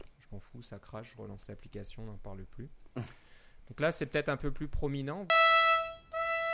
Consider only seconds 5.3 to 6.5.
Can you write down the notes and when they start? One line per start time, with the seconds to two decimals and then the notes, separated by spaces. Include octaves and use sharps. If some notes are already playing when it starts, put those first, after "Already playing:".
Already playing: E5
6.14 E5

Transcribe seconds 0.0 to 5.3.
je m'en fous, ça crache, je relance l'application, on n'en parle plus. Donc là, c'est peut-être un peu plus prominent.